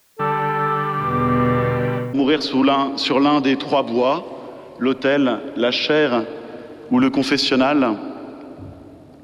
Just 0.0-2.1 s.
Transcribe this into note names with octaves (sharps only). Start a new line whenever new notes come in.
D3 G3 A4
E2 B2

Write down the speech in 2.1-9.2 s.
mourir sur l'un des trois bois, l'autel, la chair ou le confessionnal.